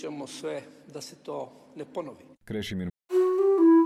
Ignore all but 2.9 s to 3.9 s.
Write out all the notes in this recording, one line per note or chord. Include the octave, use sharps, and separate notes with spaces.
F#4
G4
E4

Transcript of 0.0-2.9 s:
ćemo sve da se to ne ponovi. Krešimir